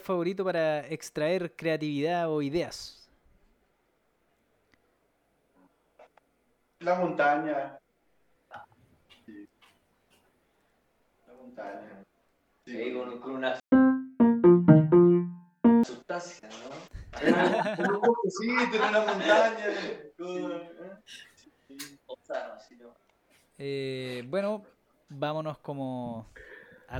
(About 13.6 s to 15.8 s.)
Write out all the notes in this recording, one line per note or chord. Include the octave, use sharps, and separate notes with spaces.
C4
A#3
F3
D#3
F3
A#3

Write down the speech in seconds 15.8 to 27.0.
sustancia, ¿no? bosquecito en una montaña. con-. O sea, no. Eh, bueno, vámonos como a